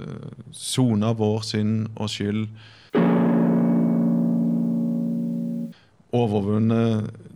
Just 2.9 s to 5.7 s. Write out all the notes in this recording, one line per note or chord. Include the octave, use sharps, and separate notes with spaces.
D3 F3 A#3 C#4 F#4 G#4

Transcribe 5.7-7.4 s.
Overvunnet